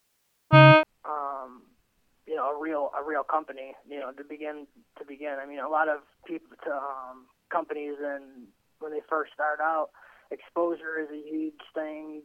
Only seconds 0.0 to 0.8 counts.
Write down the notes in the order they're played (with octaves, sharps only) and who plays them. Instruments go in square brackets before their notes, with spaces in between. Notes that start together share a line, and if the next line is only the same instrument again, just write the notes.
[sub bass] C#3 [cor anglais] D#4